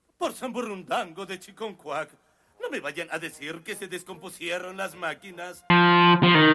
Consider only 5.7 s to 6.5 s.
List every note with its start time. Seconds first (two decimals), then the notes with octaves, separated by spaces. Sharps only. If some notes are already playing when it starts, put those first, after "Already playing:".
Already playing: F3
6.23 F3
6.35 D#3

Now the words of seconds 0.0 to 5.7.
Por San Burrundango de Chiconcuac. No me vayan a decir que se descompusieron las máquinas.